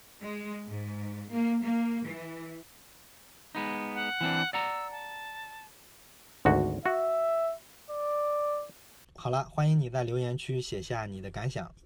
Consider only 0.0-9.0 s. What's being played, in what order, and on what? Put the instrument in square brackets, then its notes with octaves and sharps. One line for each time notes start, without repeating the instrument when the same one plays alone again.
[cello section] G#3
G#2
A#3
A#3
E3
[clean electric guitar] G#3 B3 D#4
[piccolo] F#5
[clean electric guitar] E3 C4 D4
[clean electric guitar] D5 F#5 A#5 [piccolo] E6
[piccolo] A5
[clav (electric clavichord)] G#1 D2 F#4
[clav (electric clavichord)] F#4 [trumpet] E5
[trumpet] D5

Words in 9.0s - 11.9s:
好了，欢迎你在留言区写下你的感想。